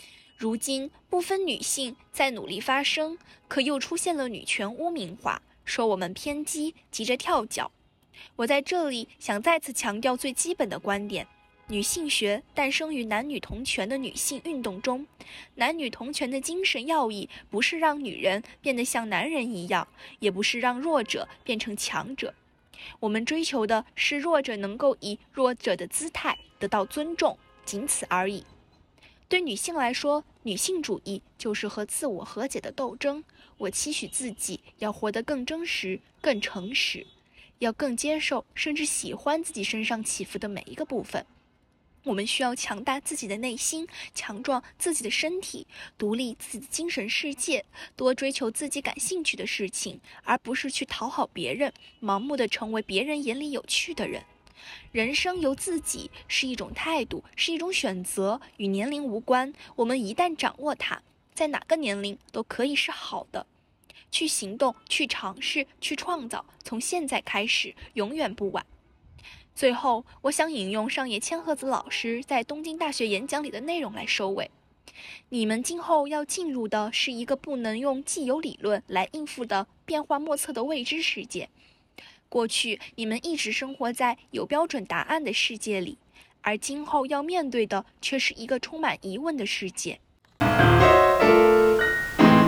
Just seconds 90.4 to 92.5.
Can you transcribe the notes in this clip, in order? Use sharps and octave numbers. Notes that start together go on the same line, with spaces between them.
B1 G#2
D#1 G#1 F4 G6
F#4 C5 C#5 D#5 E5
A3 F4 A4 A#4 D5 E5
F#6 A#6
A2 E3 G#3 C4 D#4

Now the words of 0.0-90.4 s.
如今不分女性在努力发声，可又出现了女权污名化，说我们偏激，急着跳脚。我在这里想再次强调最基本的观点：女性学诞生于男女同权的女性运动中。男女同权的精神要义，不是让女人变得像男人一样，也不是让弱者变成强者。我们追求的是弱者能够以弱者的姿态得到尊重，仅此而已。对女性来说，女性主义就是和自我和解的斗争。我期许自己要活得更真实、更诚实。要更接受，甚至喜欢自己身上起伏的每一个部分。我们需要强大自己的内心，强壮自己的身体，独立自己的精神世界，多追求自己感兴趣的事情，而不是去讨好别人，盲目的成为别人眼里有趣的人。人生由自己是一种态度，是一种选择，与年龄无关。我们一旦掌握它，在哪个年龄都可以是好的。去行动，去尝试，去创造，从现在开始，永远不晚。最后，我想引用上野千鹤子老师在东京大学演讲里的内容来收尾：你们今后要进入的是一个不能用既有理论来应付的变化莫测的未知世界。过去，你们一直生活在有标准答案的世界里，而今后要面对的却是一个充满疑问的世界。